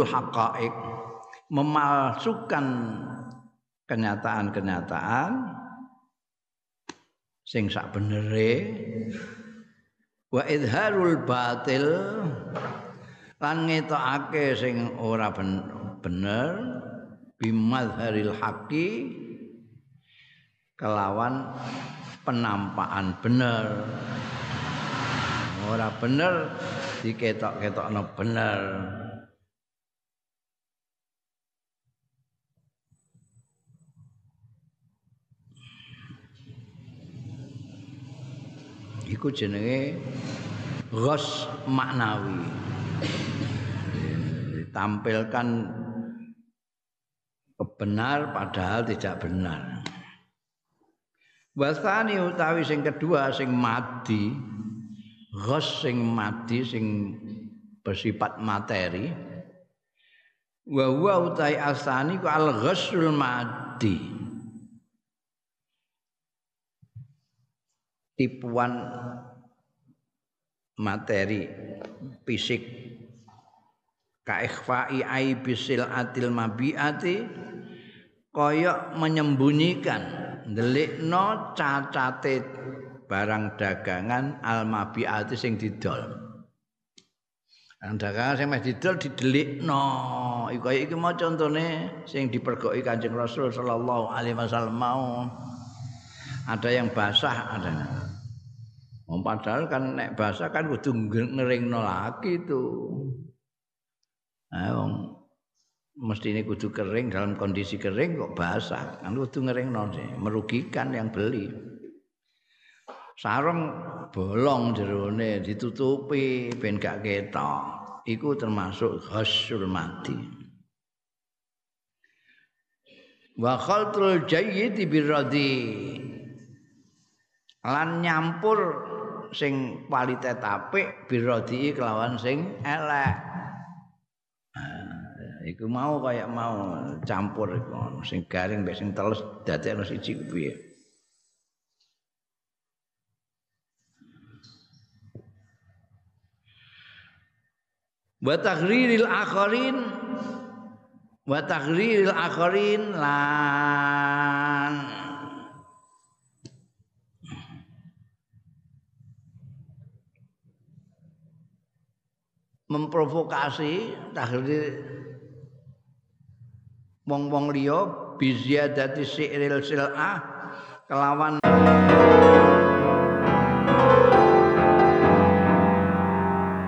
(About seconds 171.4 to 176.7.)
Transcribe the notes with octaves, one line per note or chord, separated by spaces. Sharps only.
F#2 D#3 F#3 B3 D#5 F5
D#5 F5
F#2 D#3 F#3 B3 D5 E5
G#4 A#4
A4 B4
B4 C#5
C#3 F3 A3 B4 C#5
C#3 F3 A3
E2 C3 E3 G3
E2 C3 E3 G3 B4 C#5
A#4 C5
A4 B4
F2 D3 F3 A3 G4
F2 D3 F3 A3
G4
F#2 C#3 E3 G#3
F#2 C#3 E3 G#3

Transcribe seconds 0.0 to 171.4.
haqaiq memalsukan kenyataan-kenyataan sing sak benere wa idharul batil lan ngetokake sing ora bener bimadharil haqi kelawan penampakan bener. Ora bener diketok-ketokno bener. Iku jenenge ghos maknawi. Ditampilkan benar padahal tidak benar wasani utawi sing kedua sing mati ghos sing mati sing bersifat materi. Wa huwa utai asani ku al ghasul mati tipuan materi fisik. Kaikfai aibisil atil mabiati koyok menyembunyikan delikno cacate barang dagangan al mabiati sing didol. Barang dagangan sing meh didol didelikno. Iku kaya iki mau contone sing dipergoki Kanjeng Rasul sallallahu alaihi wasallam mau. Ada yang basah ada Oh, padahal kan nek basah kan kudu ngeringno lagi itu. Nah, mesti kudu kering dalam kondisi kering kok basah. Kan kudu ngering sih merugikan yang beli. Sarung bolong jerone ditutupi ben gak ketok. Iku termasuk ghasul mati. Wa khaltul jayyid birradi. Lan nyampur sing kualitas apik birradi kelawan sing elek iku mau kaya mau campur iku sing garing mbek sing telus dadekno siji piye? Wa taghriril akharin wa taghriril akharin lan. Memprovokasi tahrir wong-wong liya biziadati si'ril sil'ah kelawan